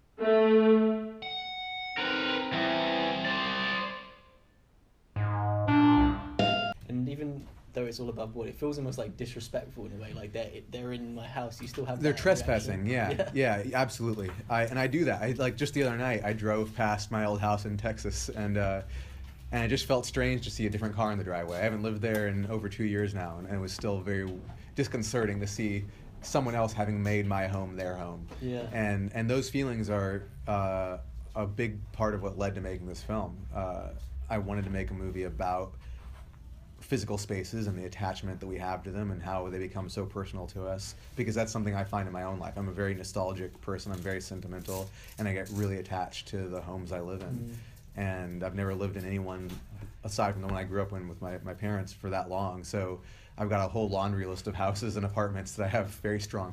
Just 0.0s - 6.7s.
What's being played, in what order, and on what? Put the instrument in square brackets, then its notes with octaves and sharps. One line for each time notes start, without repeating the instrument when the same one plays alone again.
[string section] A3
[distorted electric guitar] F#5
[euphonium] C4 [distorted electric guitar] D#4 [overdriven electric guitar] A#4 B4
[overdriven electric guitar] E2 [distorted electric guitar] G3 E5
[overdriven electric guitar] C5 D5
[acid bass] G#2
[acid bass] A#2 [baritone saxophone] D4
[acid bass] C2
[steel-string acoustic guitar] F5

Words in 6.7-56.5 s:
and even though it's all above board, it feels almost like disrespectful in a way. Like they're they're in my house, you still have They're trespassing. reaction. Yeah, yeah, absolutely. I and I do that. I like just the other night. I drove past my old house in Texas, and uh, and it just felt strange to see a different car in the driveway. I haven't lived there in over two years now, and, and it was still very disconcerting to see someone else having made my home their home. Yeah. And and those feelings are uh, a big part of what led to making this film. Uh, I wanted to make a movie about physical spaces and the attachment that we have to them and how they become so personal to us because that's something I find in my own life. I'm a very nostalgic person. I'm very sentimental and I get really attached to the homes I live in. Mm. And I've never lived in anyone aside from the one I grew up in with my, my parents for that long. So I've got a whole laundry list of houses and apartments that I have very strong